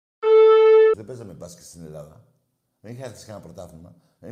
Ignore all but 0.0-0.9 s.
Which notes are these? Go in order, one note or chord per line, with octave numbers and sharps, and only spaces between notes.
A4